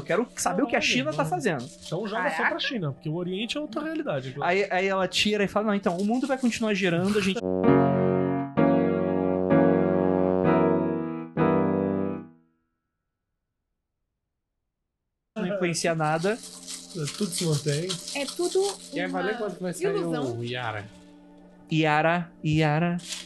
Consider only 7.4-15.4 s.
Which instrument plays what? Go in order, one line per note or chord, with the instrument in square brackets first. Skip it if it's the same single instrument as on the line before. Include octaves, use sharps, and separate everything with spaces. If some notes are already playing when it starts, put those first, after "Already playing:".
Already playing: [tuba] F#2
[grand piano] C#3 F#3 A#3
[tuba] F#2 [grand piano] E3 A#3 C#4
[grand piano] E3 A#3 C#4
E3 B3 E4 A#4
[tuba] G2 [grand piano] E3 B3 E4 A#4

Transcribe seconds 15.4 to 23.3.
não influencia nada. Tudo se mantém. É tudo. Quer uma valer quanto vai sair ilusão. o Yara? Iara, Iara.